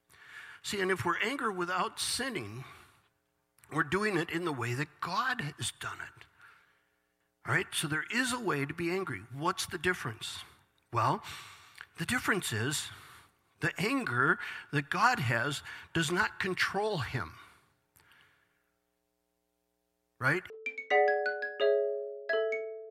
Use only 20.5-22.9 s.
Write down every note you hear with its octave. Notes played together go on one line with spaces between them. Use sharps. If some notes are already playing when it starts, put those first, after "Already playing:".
Already playing: A4
D7
C#7
G#4 D5 F#5 B6
G#6
F#6
G#6
G#4 C#5 E5
A4 E5 G#6
C#7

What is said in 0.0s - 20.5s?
See, and if we're angry without sinning, we're doing it in the way that God has done it. All right, so there is a way to be angry. What's the difference? Well, the difference is the anger that God has does not control him right?